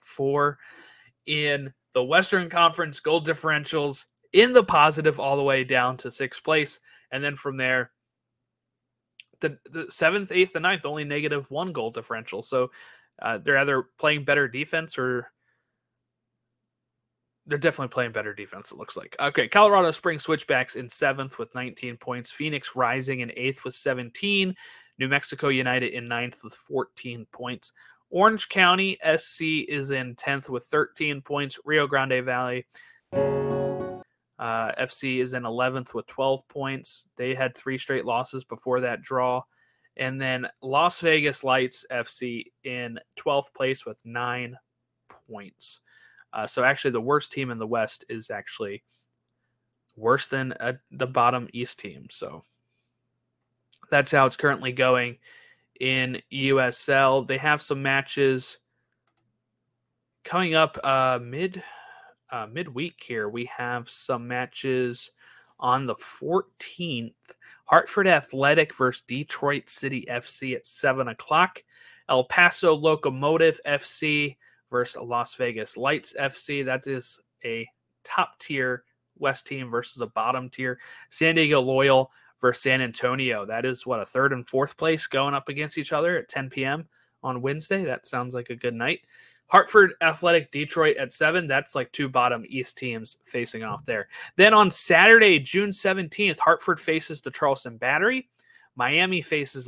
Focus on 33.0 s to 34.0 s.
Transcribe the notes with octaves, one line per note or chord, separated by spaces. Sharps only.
D#2 C#3 F#3
F#4
F#4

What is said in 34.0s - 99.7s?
uh, FC is in 11th with 12 points. They had three straight losses before that draw. And then Las Vegas Lights FC in 12th place with nine points. Uh, so actually, the worst team in the West is actually worse than uh, the bottom East team. So that's how it's currently going in USL. They have some matches coming up uh, mid uh, midweek here. We have some matches on the 14th. Hartford Athletic versus Detroit City FC at 7 o'clock. El Paso Locomotive FC versus Las Vegas Lights FC. That is a top tier West team versus a bottom tier. San Diego Loyal versus San Antonio. That is what a third and fourth place going up against each other at 10 p.m. on Wednesday. That sounds like a good night. Hartford Athletic Detroit at 7. That's like two bottom East teams facing off there. Then on Saturday, June 17th, Hartford faces the Charleston Battery. Miami faces